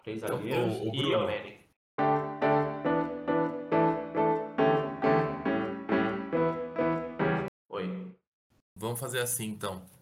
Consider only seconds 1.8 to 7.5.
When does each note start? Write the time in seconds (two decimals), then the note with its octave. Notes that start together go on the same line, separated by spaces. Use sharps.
1.98 D3 A3 D4 G4
2.42 D3 A3 D4 G4
2.84 E3 B3 D4
3.28 E3 B3 D4
3.72 E3 A3 D4 A4
4.15 E3 A3 D4 A4
4.58 E2 D3 A3 C#4 G4
5.02 E2 D3 A3 C#4 G4
5.45 A2 G3 C#4
5.89 A2 G3 C#4
6.33 E3 B3 E4
6.76 E3 B3 E4
7.19 E2 C#3 G3 C#4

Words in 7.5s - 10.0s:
Oi. Vamos fazer assim então.